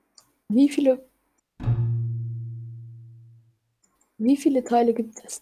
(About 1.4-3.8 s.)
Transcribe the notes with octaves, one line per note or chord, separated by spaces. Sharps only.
A#2 E4